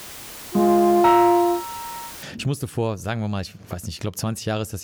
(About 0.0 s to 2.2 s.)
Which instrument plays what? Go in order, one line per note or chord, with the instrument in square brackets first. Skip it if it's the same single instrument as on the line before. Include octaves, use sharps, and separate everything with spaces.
[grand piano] G#3 [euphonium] F4
[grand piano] A#5 E6